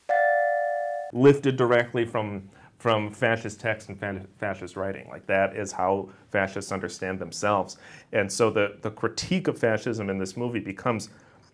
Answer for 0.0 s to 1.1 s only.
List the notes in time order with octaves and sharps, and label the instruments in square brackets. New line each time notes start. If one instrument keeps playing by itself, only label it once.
[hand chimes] D5 F5 F#5 A6